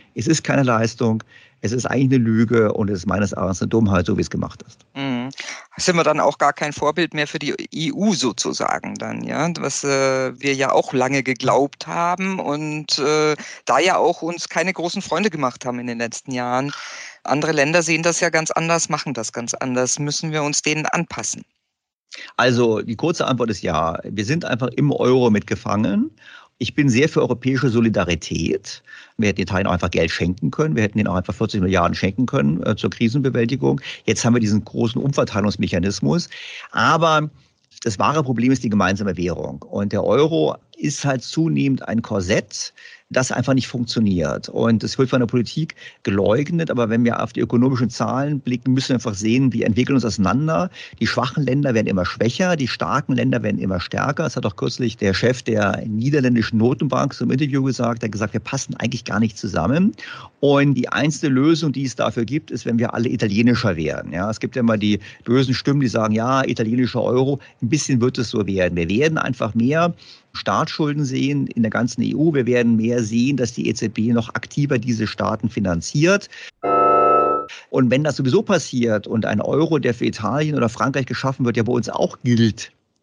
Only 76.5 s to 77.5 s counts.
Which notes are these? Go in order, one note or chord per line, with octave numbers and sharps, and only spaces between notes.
D2 G2 D3 F5 E6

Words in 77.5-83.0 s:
Und wenn das sowieso passiert und ein Euro, der für Italien oder Frankreich geschaffen wird, ja bei uns auch gilt,